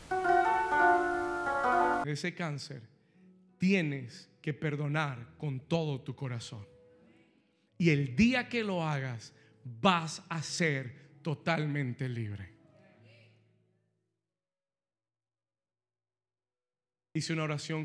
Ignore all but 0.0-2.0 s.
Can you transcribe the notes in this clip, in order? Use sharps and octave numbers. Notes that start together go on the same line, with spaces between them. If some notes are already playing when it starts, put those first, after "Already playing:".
F#4
F4 F#4
A4
D4
F4
C#4
B3
F4
D4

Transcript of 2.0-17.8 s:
de ese cáncer, tienes que perdonar con todo tu corazón. Y el día que lo hagas, vas a ser totalmente libre. Hice una oración